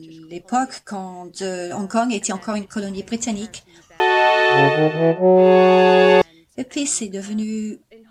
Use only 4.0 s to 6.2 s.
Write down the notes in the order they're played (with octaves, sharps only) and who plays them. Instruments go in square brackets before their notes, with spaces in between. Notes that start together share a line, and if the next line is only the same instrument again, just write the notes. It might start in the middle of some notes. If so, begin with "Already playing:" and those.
Already playing: [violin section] F#4 A4 D#5 A5
[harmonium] C#3
D#3
D#3
E3
F#3
[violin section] G#4 C#5 F#5 A5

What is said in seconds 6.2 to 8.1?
Et puis c'est devenu